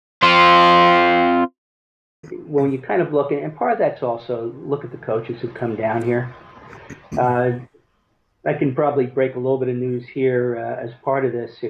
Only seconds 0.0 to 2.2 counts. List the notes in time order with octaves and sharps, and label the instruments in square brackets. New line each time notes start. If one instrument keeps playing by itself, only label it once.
[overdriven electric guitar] C4 F4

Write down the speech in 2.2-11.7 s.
when you kind of look at, and part of that's also look at the coaches who've come down here. Uh, I can probably break a little bit of news here uh, as part of this.